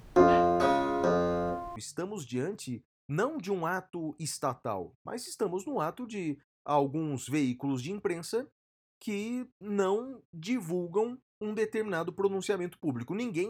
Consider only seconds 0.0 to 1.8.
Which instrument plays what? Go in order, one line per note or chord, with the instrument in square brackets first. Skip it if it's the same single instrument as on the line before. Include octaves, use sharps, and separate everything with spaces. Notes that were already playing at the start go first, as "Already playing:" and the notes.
[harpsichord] F2 [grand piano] F4
[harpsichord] C#3 G#3
F2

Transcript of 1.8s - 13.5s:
estamos diante não de um ato estatal, mas estamos no ato de alguns veículos de imprensa que não divulgam um determinado pronunciamento público. Ninguém